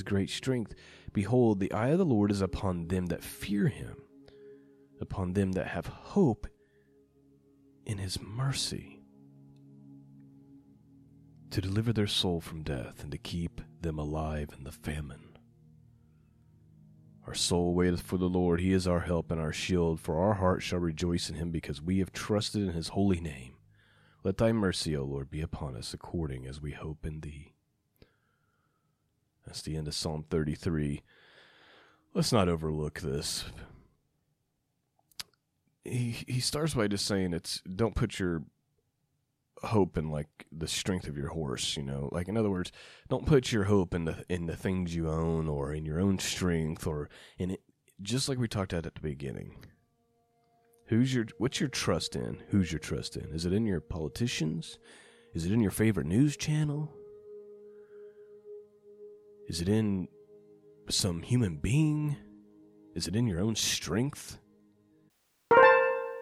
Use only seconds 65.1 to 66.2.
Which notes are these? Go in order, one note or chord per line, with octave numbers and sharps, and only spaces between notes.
A#4
C5
A5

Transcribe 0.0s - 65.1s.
great strength. Behold, the eye of the Lord is upon them that fear him, upon them that have hope in his mercy to deliver their soul from death and to keep them alive in the famine. Our soul waiteth for the Lord. He is our help and our shield, for our heart shall rejoice in him because we have trusted in his holy name. Let thy mercy, O Lord, be upon us according as we hope in thee. That's the end of Psalm 33. Let's not overlook this. He he starts by just saying it's don't put your hope in like the strength of your horse, you know. Like in other words, don't put your hope in the in the things you own or in your own strength or in it just like we talked about at the beginning. Who's your what's your trust in? Who's your trust in? Is it in your politicians? Is it in your favorite news channel? Is it in some human being? Is it in your own strength?